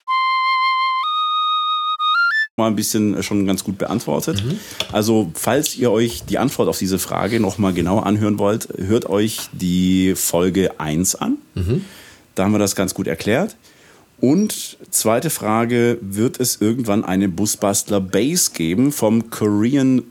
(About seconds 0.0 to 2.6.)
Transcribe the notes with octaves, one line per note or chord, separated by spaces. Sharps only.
C6
D#6
D#6
F6
A6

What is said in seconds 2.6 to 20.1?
mal ein bisschen äh, schon ganz gut beantwortet. Mhm. Also, falls ihr euch die Antwort auf diese Frage noch mal genauer anhören wollt, hört euch die Folge 1 an. Mhm. Da haben wir das ganz gut erklärt. Und zweite Frage, wird es irgendwann eine Busbastler Base geben vom Korean